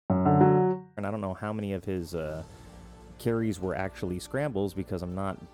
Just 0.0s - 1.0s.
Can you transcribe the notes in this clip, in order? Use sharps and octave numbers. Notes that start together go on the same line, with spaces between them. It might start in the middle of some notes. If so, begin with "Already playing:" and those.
F#2
D3
F#3